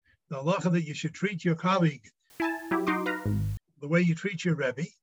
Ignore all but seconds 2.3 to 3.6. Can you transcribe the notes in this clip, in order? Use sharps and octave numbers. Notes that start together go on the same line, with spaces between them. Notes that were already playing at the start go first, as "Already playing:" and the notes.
E4 G#5 A5
F#3 E4 G4
D#4 F#4 C6 D6
B4 F5 A#5
G#1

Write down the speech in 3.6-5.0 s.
the way you treat your rebbe.